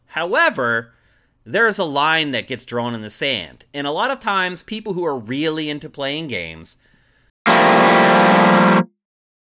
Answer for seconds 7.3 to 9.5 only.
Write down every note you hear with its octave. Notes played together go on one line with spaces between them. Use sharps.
F3 G3 A3 A#3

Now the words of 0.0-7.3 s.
However, there's a line that gets drawn in the sand, and a lot of times people who are really into playing games